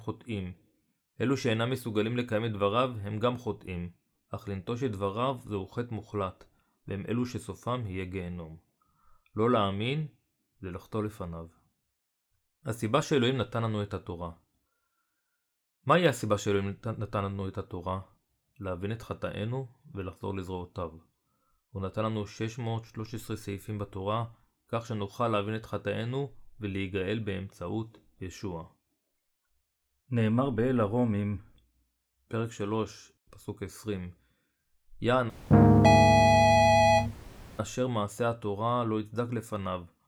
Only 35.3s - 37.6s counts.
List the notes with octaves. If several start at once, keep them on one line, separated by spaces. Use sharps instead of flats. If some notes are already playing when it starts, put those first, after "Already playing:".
D2 G#2 A#3
E5 G#5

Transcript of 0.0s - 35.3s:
חוטאים. אלו שאינם מסוגלים לקיים את דבריו הם גם חוטאים, אך לנטוש את דבריו זהו חטא מוחלט, והם אלו שסופם יהיה גיהנום. לא להאמין זה לחטוא לפניו. הסיבה שאלוהים נתן לנו את התורה מהי הסיבה שאלוהים נתן לנו את התורה? להבין את חטאינו ולחזור לזרועותיו. הוא נתן לנו 613 סעיפים בתורה, כך שנוכל להבין את חטאינו ולהיגאל באמצעות ישוע. נאמר באל הרומים, פרק 3, פסוק 20 יען